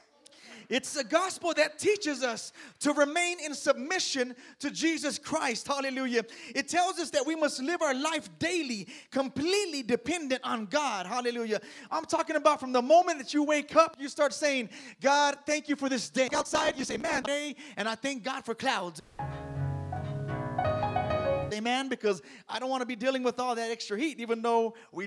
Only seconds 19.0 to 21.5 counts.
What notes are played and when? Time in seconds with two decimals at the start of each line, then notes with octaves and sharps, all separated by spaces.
19.19 D#2 C#3 G#3 D#4 G#5
19.55 F#2 C#3 B3
19.92 G#2 D#3 G#3 F#5
20.28 B1 B2 B3 D#4 F#4
20.58 F#5
20.65 G#2 G#3 D#4 F#4 D#5
20.83 G#5
20.96 F#5
21.02 D#2 C#3 G#3
21.10 D#5
21.25 C#5